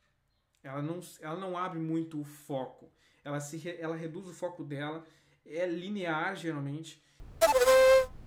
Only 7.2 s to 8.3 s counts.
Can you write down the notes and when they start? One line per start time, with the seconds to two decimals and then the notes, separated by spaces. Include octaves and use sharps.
7.42 E5
7.48 A5
7.54 C5
7.60 B4
7.65 C5